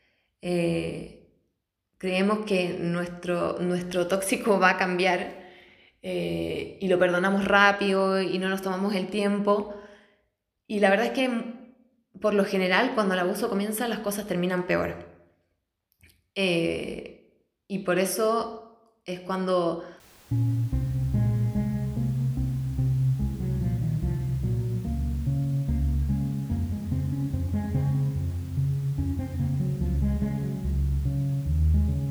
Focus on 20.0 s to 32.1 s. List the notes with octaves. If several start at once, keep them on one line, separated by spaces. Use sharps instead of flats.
A#2 C#4
C2 C4
A#2 G#3
C2 G#3
C3 A#3
C2 C4
C3 C4
C2 G#3
F#3
A#2 F3
D#3
C2 F3
A#2 F#3
C#2 A#3
C#3
C#2 A#3
C#3 G#3
F2 A#3
G#3
C#3 C4
C#4
F2 C4
G#3
C#3 C4
C4
F2
C#3
F2 C#4
C4
C#3 A#3
F#3
C#2 F3
G#3
C#3 G#3
F#3
C#2
C#3
D#2
G#3
C#3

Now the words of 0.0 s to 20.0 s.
eh, creemos que nuestro, nuestro tóxico va a cambiar eh, y lo perdonamos rápido y no nos tomamos el tiempo. Y la verdad es que por lo general cuando el abuso comienza las cosas terminan peor. Eh, y por eso es cuando,